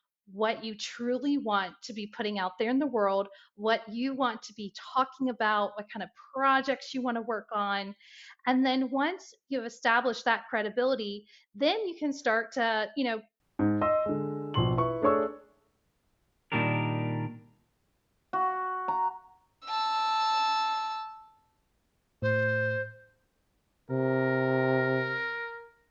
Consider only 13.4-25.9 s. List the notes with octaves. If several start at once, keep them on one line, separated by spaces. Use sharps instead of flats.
G#2
D#5 C6 E6
D3 G#3
A#1 B2 C6 F#7
E4 B4 C#6
A3 D4 G#4 C#5 C#6 E6
A#2 D#3 G3 D4 A#4
F#4
A#5
A5 E6
A2 C5
C3 A#4